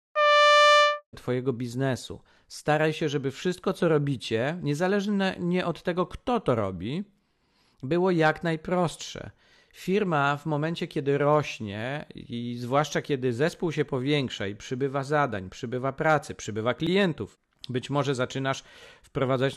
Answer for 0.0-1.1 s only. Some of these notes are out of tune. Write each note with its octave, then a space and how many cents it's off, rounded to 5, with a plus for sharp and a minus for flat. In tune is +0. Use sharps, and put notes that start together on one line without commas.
D5 +10